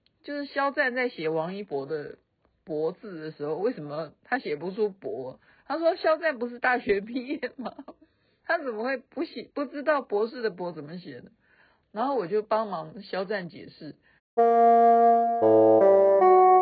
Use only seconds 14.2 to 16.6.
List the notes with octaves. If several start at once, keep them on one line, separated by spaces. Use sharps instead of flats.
A#3
A2
G3
F#4